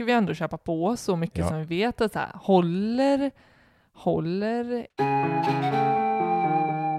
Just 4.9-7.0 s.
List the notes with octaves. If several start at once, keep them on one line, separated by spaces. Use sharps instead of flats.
C#3 G#5
E3
A5
C#3 G#5
F#5
A3 G5
A3
F3
D#3
D#3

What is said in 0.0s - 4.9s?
vi ändå köpa på så mycket Ja. som vi vet att så här, håller, håller